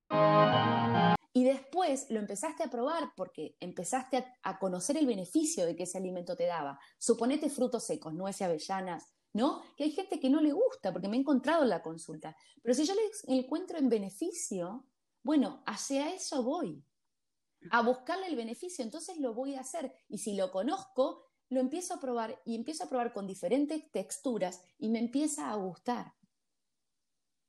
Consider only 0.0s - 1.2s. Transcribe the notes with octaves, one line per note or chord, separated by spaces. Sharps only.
D#3 G#3 C4 D#4
F#5
A#2 G5
F3 G#3 G5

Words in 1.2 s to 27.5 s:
y después lo empezaste a probar porque empezaste a, a, conocer el beneficio de que ese alimento te daba? Suponete frutos secos, nueces, avellanas, ¿no? Que hay gente que no le gusta, porque me he encontrado en la consulta. Pero si yo le encuentro en beneficio, bueno, hacia eso voy, a buscarle el beneficio, entonces lo voy a hacer. Y si lo conozco, lo empiezo a probar y empiezo a probar con diferentes texturas y me empieza a gustar.